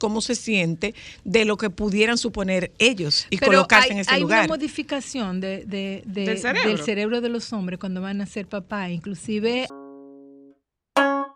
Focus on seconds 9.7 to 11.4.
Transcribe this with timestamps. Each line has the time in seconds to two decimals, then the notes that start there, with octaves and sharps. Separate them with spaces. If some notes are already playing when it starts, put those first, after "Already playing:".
Already playing: C#3
10.97 C#4 C#5